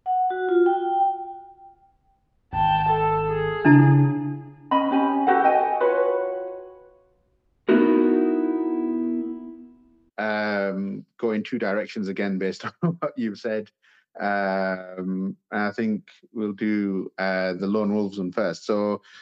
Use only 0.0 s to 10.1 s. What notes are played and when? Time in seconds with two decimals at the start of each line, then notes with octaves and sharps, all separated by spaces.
0.06 F#5
0.30 F#4
0.49 F4
0.66 G5
2.53 G#1 G5 A5
2.89 A4
3.30 G#4
3.65 C#3 D4 E4 A5
4.71 C#4 D#5 B5
4.91 C#4 G4 G#5
5.27 F#4 G4 A4 F#5
5.44 D#5 G5 G#5
5.80 F4 F#4 B4 C#5
7.69 B3 D#4 E4 F#4 A#4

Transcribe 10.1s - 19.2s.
um, go in two directions again based on what you've said. Um, I think we'll do uh, the lone wolves one first. So